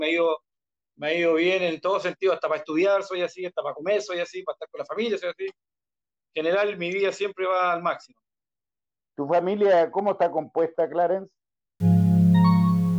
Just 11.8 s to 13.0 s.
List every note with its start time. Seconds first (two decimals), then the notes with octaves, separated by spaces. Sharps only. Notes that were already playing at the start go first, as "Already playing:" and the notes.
Already playing: G#2 F3 G#3
12.34 A#5
12.44 C#6